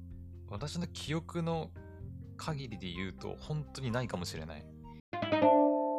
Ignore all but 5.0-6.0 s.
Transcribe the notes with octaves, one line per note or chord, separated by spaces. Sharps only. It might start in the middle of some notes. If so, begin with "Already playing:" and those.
F4
E4
D#4
D4 C5 E5 A5